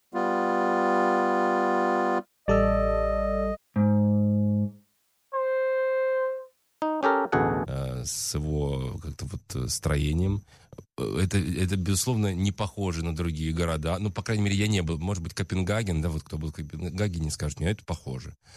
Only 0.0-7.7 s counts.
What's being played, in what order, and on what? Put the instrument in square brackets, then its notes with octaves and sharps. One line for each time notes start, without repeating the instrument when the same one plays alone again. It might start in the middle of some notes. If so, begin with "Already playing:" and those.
[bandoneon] G3 B3 F4
[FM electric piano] A1 G3 A4 [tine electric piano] D5 E6 [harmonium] D#5
[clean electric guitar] G#2
[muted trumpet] C5
[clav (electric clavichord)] D#4
C#4 G4 A4 A#4
A1 D2 B2 G#4 A4 F#5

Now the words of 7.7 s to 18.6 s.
с его как-то вот э, строением. Э, Это, это, безусловно, не похоже на другие города. Ну, по крайней мере, я не был. Может быть, Копенгаген, да, вот кто был в Копенгагене, скажет, нет, это похоже.